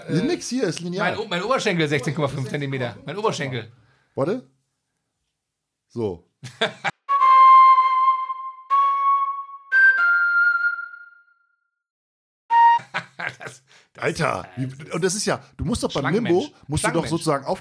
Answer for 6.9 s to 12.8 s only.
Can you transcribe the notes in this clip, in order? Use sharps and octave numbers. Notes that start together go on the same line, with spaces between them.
C#6
C6
C#6
G6
F6
A#5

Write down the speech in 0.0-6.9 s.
Äh, nix hier, ist mein, linear. O- mein Oberschenkel 16,5 Zentimeter. Mein Oberschenkel. Warte. So.